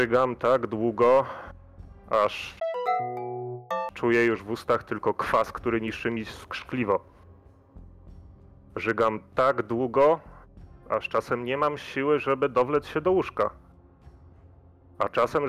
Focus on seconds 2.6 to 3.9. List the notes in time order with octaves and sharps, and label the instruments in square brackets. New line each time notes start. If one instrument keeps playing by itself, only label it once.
[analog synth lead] E5
[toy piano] B4 [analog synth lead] B5
[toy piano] A4 F5 F#5 [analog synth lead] E6
[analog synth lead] B2
[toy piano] G#5
[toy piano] C5 E5 D6 [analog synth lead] A5